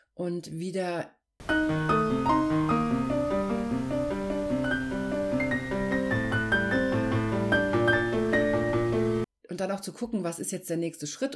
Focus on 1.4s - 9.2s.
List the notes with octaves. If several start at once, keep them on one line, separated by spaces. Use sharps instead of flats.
D#4 F#6
D#3
A3 D#6
C3
A#5
D#4 C6
D#3
A#3 D#6
C3
D4
G3
A#3
C3
D4
G3
D4
C3
F#6
C3 G6
G3
D4
C3
C7
C3 A#6
G3
C4 A#6
A2 A6
A2 F#6
G3 G6
C4 A6
A2
A2
G3
D4 G6
A#2
G6
A#2 A6
A3
D4 A#6
A#2
A#2
A3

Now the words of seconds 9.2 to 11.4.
und dann auch zu gucken, was ist jetzt der nächste Schritt.